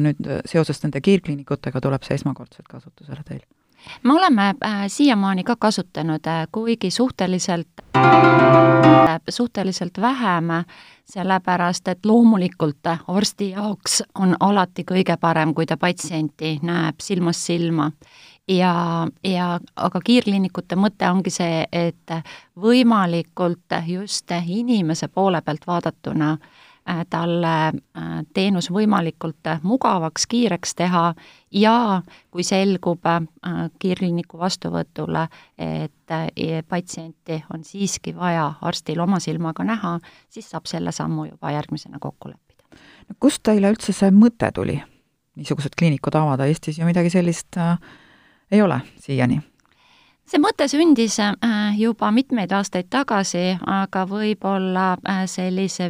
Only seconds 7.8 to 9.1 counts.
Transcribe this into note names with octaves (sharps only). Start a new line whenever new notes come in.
C3 E4
F4
E4
F4
C3
E4
C3 D#4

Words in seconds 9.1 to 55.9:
äh,, suhteliselt vähem, sellepärast et loomulikult arsti jaoks on alati kõige parem, kui ta patsienti näeb silmast silma. ja, ja aga kiirkliinikute mõte ongi see, et võimalikult just inimese poole pealt vaadatuna Äh, talle äh, teenus võimalikult äh, mugavaks, kiireks teha ja kui selgub kiirkliiniku vastuvõtule, et patsienti on siiski vaja arstil oma silmaga näha, siis saab selle sammu juba järgmisena kokku leppida. kust teile üldse see mõte tuli, niisugused kliinikud avada, Eestis ju midagi sellist äh, ei ole siiani? See mõte sündis äh, juba mitmeid aastaid tagasi, aga võib-olla äh, sellise